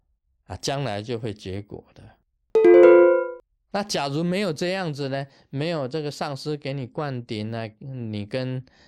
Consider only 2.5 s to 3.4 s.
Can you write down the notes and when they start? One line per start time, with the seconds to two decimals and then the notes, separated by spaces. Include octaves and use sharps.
2.55 A4
2.65 F4
2.74 C5
2.83 B4